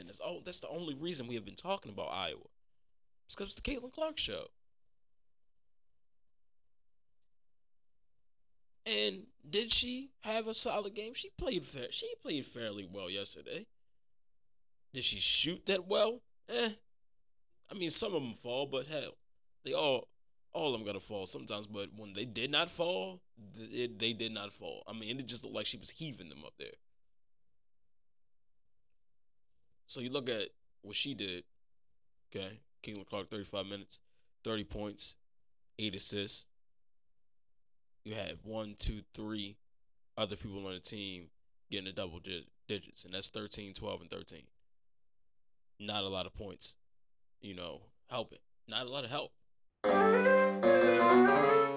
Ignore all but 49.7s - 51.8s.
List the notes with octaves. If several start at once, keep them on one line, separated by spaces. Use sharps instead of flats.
G#2
G2 G4
A4
B4
C5
A#2 C#5
C5
A#2
B4
A#2 F4
B2 F#4
C#3 G4
D3 G#4
C#3
A4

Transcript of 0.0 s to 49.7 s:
That's all. That's the only reason we have been talking about Iowa. It's because it's the Caitlin Clark show. And did she have a solid game? She played fair. She played fairly well yesterday. Did she shoot that well? Eh. I mean, some of them fall, but hell, they all all of them gotta fall sometimes. But when they did not fall, they, they did not fall. I mean, it just looked like she was heaving them up there. So you look at what she did. Okay, Caitlin Clark, thirty-five minutes, thirty points, eight assists. You had one, two, three other people on the team getting the double digits, and that's 13, 12, and 13. Not a lot of points, you know, helping. Not a lot of help.